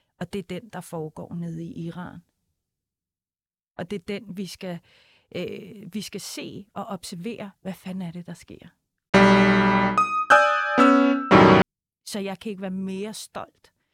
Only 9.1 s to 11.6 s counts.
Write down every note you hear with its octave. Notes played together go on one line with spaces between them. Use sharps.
B1 G3
D#6
D5 G#5 D#6 E6 F#6 G6
B3 C#4 E6
B1 F#2 A2 D#3 F#3 G3